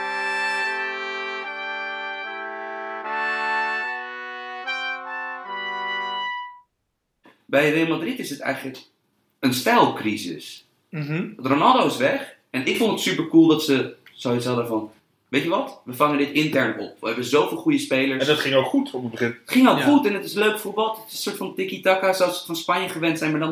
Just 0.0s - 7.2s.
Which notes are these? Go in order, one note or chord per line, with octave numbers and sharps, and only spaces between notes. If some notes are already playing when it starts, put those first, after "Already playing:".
Already playing: G3 C4 G4 A5
A3 C4 G4
A3 D4 G4 G5
A3 E4 G4
A3 D4 F#4 A5
B3 F#4
C4 F#4 G5
A5
G3 B3 F#4 B5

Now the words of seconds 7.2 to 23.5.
bij Real Madrid is het eigenlijk een stijlcrisis. Mhm. Ronaldo is weg en ik vond het super cool dat ze zoiets hadden van, weet je wat, we vangen dit intern op. We hebben zoveel goede spelers. En dat ging ook goed op het begin. Het ging ook Ja. goed en het is leuk voetbal. Het is een soort van tiki-taka zoals we het van Spanje gewend zijn, maar dan